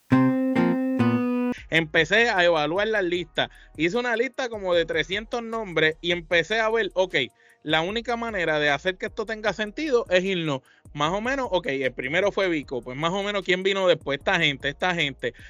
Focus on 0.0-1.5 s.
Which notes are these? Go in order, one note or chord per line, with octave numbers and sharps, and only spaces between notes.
C3 C4
F3 A#3 C4
A#2 B3